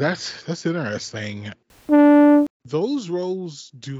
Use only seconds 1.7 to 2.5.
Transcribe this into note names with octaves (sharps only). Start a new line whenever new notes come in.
D4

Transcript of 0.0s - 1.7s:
that's that's interesting.